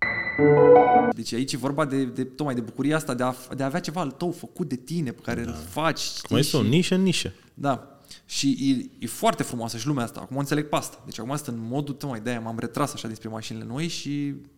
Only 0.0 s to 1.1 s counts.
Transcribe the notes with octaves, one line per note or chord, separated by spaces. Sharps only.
B6
D3
B4
F#5
A#3